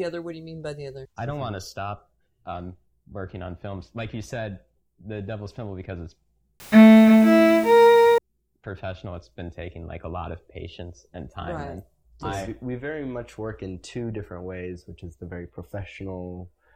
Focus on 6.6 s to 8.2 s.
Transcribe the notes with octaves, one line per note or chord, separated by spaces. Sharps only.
A3
E4
A#4